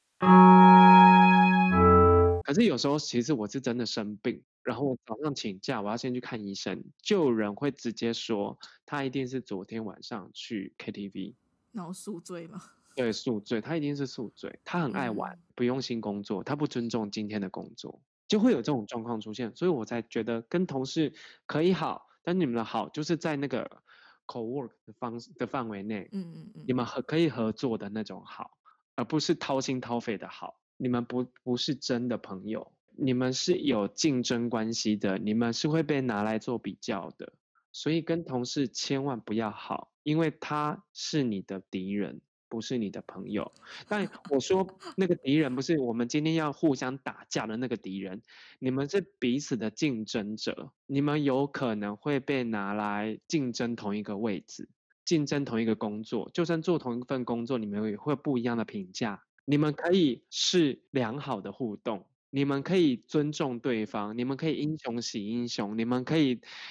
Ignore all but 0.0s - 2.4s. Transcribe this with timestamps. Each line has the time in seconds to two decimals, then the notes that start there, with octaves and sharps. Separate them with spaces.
0.22 F#3 A#4 G#5
1.69 F2 E4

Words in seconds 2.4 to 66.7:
可是有时候其实我是真的生病，然后我早上请假，我要先去看医生，就有人会直接说他一定是昨天晚上去 KTV，然后宿醉吗？对，宿醉，他一定是宿醉，他很爱玩，嗯、不用心工作，他不尊重今天的工作，就会有这种状况出现，所以我才觉得跟同事可以好，但你们的好就是在那个 co-work 的方的范围内，嗯嗯嗯，你们合可以合作的那种好，而不是掏心掏肺的好，你们不不是真的朋友，你们是有竞争关系的，你们是会被拿来做比较的，所以跟同事千万不要好，因为他是你的敌人。不是你的朋友，但我说那个敌人不是我们今天要互相打架的那个敌人，你们是彼此的竞争者，你们有可能会被拿来竞争同一个位置，竞争同一个工作，就算做同一份工作，你们也会不一样的评价。你们可以是良好的互动，你们可以尊重对方，你们可以英雄惜英雄，你们可以